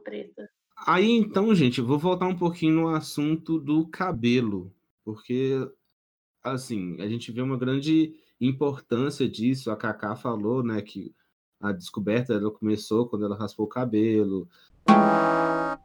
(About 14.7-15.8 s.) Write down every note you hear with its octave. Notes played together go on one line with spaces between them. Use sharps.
E3 F3 G#3 A3 C#4 D#4 G5 C#6